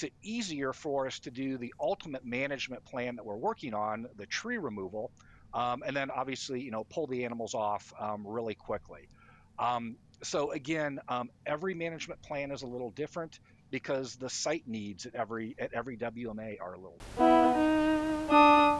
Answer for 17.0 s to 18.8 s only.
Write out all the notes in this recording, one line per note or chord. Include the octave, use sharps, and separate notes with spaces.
B3 E4
D#4
D4 D#6